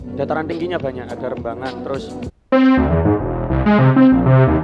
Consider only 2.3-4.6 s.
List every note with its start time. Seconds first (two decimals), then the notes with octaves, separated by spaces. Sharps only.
2.52 C4
2.77 D2
2.90 E2
3.05 G#2
3.20 E1
3.50 C2
3.66 G#3
3.79 C3
3.96 C4
4.12 A#1
4.26 C3
4.47 D#2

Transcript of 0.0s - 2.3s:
Dataran tingginya banyak, ada Rembangan, terus